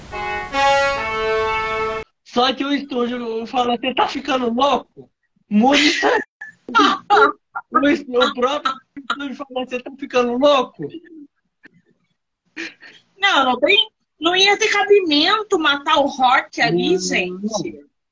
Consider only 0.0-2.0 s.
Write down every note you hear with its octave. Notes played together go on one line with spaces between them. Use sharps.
G#3 F#4
C#4
A3 A4